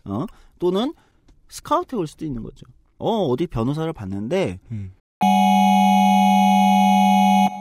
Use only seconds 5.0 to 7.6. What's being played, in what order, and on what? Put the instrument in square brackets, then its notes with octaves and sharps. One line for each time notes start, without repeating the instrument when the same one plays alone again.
[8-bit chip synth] G3 F#5 G#5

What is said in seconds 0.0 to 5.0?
어 또는 스카우트 올 수도 있는 거죠. 어 어디 변호사를 봤는데 음.